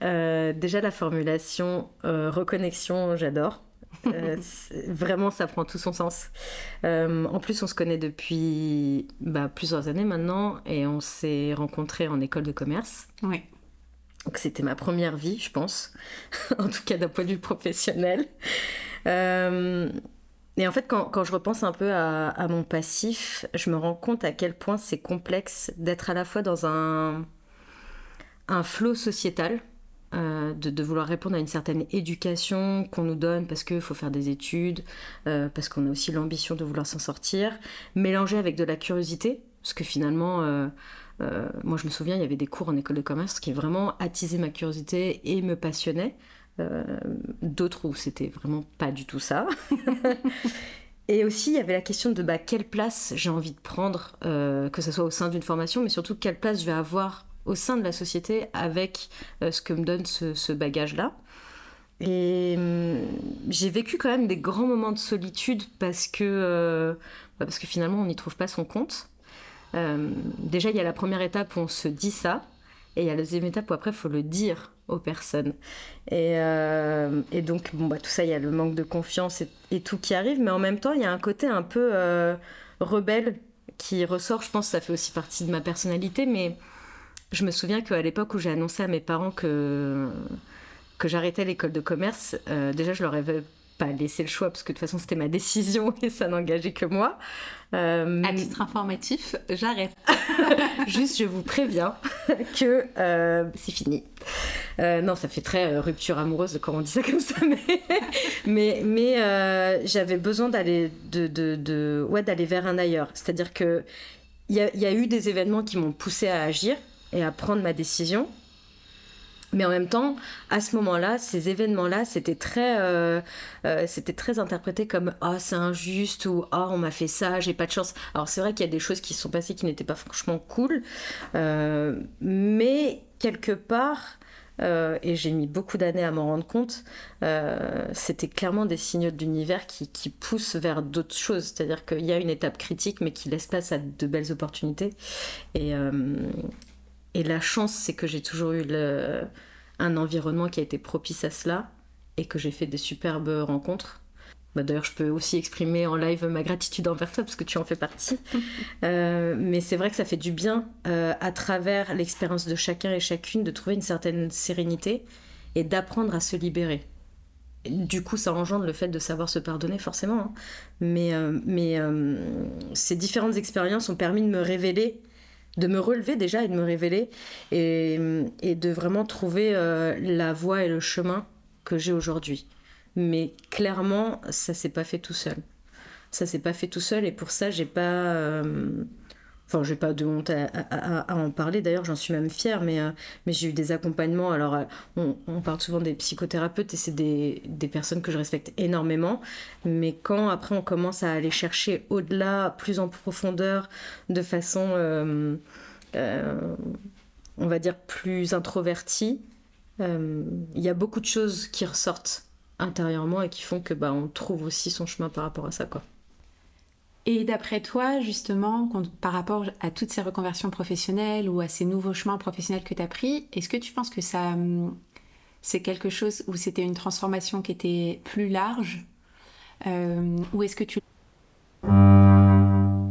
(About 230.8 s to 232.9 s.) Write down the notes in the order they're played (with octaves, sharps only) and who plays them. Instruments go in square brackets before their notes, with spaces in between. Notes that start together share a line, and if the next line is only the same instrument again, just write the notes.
[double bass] G2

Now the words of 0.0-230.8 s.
Euh, déjà, la formulation reconnexion, j'adore. vraiment, ça prend tout son sens. en plus, on se connaît depuis bah, plusieurs années maintenant et on s'est rencontrés en école de commerce. Oui. Donc c'était ma première vie, je pense, en tout cas d'un point de vue professionnel. Euh, et en fait, quand, je repense un peu à, mon passif, je me rends compte à quel point c'est complexe d'être à la fois dans un, un flot sociétal, euh, de, vouloir répondre à une certaine éducation qu'on nous donne parce qu'il faut faire des études, euh, parce qu'on a aussi l'ambition de vouloir s'en sortir, mélangé avec de la curiosité, parce que finalement moi, je me souviens, il y avait des cours en école de commerce qui vraiment attisaient ma curiosité et me passionnaient. Euh, d'autres où c'était vraiment pas du tout ça. et aussi, il y avait la question de bah, quelle place j'ai envie de prendre, euh, que ce soit au sein d'une formation, mais surtout quelle place je vais avoir au sein de la société avec ce que me donne ce, bagage-là. Et hum, j'ai vécu quand même des grands moments de solitude parce que, bah, parce que finalement on n'y trouve pas son compte. Euh, déjà, il y a la première étape où on se dit ça, et il y a la deuxième étape où après, il faut le dire aux personnes. Et, euh, donc, bon, bah, tout ça, il y a le manque de confiance et, tout qui arrive, mais en même temps, il y a un côté un peu euh, rebelle qui ressort. Je pense que ça fait aussi partie de ma personnalité, mais je me souviens qu'à l'époque où j'ai annoncé à mes parents que, que j'arrêtais l'école de commerce, déjà, je leur avais pas laissé le choix parce que de toute façon c'était ma décision et ça n'engageait que moi. Euh, à titre informatif, j'arrête. Juste, je vous préviens que euh, c'est fini. Euh, non, ça fait très rupture amoureuse quand on dit ça comme ça, mais, mais, j'avais besoin d'aller de, de, ouais, d'aller vers un ailleurs. C'est-à-dire que il y, y a eu des événements qui m'ont poussé à agir et à prendre ma décision. Mais en même temps, à ce moment-là, ces événements-là, c'était très, euh, euh, c'était très interprété comme ah c'est injuste ou ah on m'a fait ça, j'ai pas de chance. Alors c'est vrai qu'il y a des choses qui se sont passées qui n'étaient pas franchement cool, euh, mais quelque part, et j'ai mis beaucoup d'années à m'en rendre compte, c'était clairement des signaux de l'univers qui, qui, poussent vers d'autres choses. C'est-à-dire qu'il y a une étape critique, mais qui laisse place à de belles opportunités. Et, et la chance, c'est que j'ai toujours eu un environnement qui a été propice à cela et que j'ai fait des superbes rencontres. Bah, d'ailleurs, je peux aussi exprimer en live ma gratitude envers toi parce que tu en fais partie. Euh, mais c'est vrai que ça fait du bien euh, à travers l'expérience de chacun et chacune de trouver une certaine sérénité et d'apprendre à se libérer. Du coup, ça engendre le fait de savoir se pardonner, forcément. Hein. Mais, euh, mais ces différentes expériences ont permis de me révéler de me relever déjà et de me révéler et, de vraiment trouver euh, la voie et le chemin que j'ai aujourd'hui. Mais clairement, ça s'est pas fait tout seul. Ça s'est pas fait tout seul et pour ça, j'ai pas. Euh, Enfin, j'ai pas de honte à, en parler, d'ailleurs, j'en suis même fière, mais, euh, mais j'ai eu des accompagnements. Alors, euh, on, parle souvent des psychothérapeutes et c'est des, des, personnes que je respecte énormément, mais quand après on commence à aller chercher au-delà, plus en profondeur, de façon, euh, on va dire, plus introvertie, il y a beaucoup de choses qui ressortent intérieurement et qui font que bah, on trouve aussi son chemin par rapport à ça, quoi. Et d'après toi, justement, par rapport à toutes ces reconversions professionnelles ou à ces nouveaux chemins professionnels que tu as pris, est-ce que tu penses que ça, hum, c'est quelque chose où c'était une transformation qui était plus large euh, Ou est-ce que tu